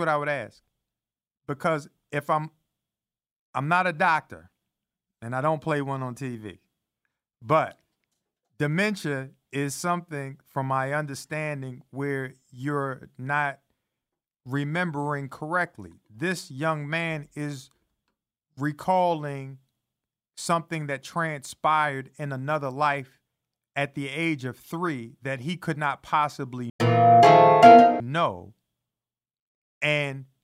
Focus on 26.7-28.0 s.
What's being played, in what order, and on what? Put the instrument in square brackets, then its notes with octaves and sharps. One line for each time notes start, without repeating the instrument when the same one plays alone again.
[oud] A#2 E3
[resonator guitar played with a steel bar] D#3 A3 G#4 [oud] F3
[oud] B3 E4 A#4 [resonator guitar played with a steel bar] F5
[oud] D#4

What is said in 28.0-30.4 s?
know. And